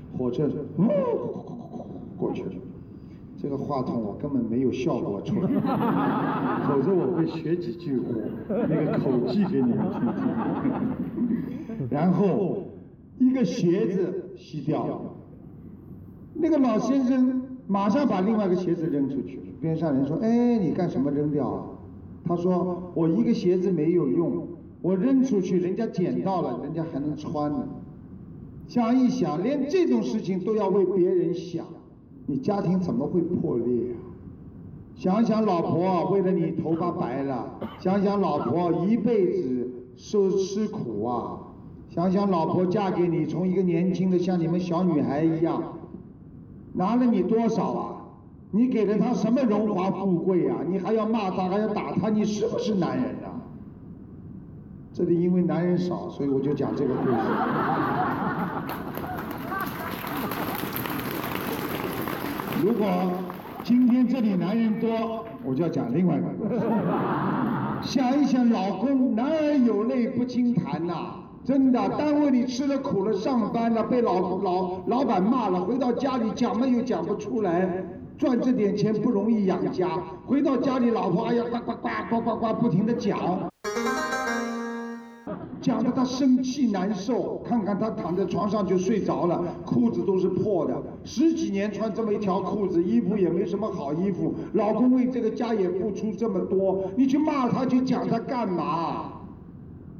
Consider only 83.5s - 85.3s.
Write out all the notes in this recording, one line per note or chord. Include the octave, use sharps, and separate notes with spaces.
G#3
A#3
C4
D#4
C4
A#3